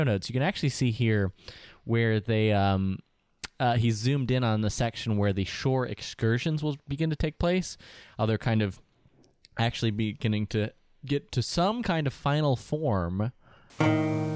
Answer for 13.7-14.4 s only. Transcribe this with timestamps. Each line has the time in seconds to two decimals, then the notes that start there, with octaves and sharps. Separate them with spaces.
13.80 A2 D#3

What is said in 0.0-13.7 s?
notes. You can actually see here where they um, uh, he's zoomed in on the section where the shore excursions will begin to take place. Uh, they're kind of actually beginning to get to some kind of final form uh,